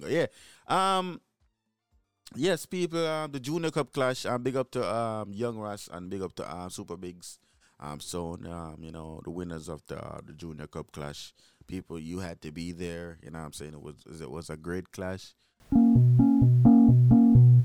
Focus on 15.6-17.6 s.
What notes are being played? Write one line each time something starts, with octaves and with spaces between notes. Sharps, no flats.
A#3 C#4
B2
A#3 C#4
B2
A#3 C#4
B2
A#3 C#4
B2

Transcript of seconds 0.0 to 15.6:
Yeah. Um. Yes, people. Um, the Junior Cup clash. Um, big up to um Young Russ and big up to um Super Bigs. Um, so um, you know, the winners of the uh, the Junior Cup clash, people, you had to be there. You know, what I'm saying it was it was a great clash,